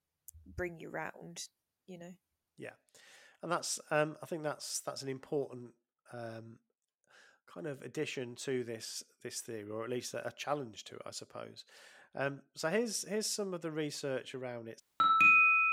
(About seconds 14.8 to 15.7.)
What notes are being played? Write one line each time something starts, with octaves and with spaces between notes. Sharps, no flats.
E6
D#7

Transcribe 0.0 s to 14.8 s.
bring you round. You know. Yeah, and that's um, I think that's that's an important um, kind of addition to this this theory, or at least a, a challenge to it, I suppose. Um, so here's here's some of the research around it.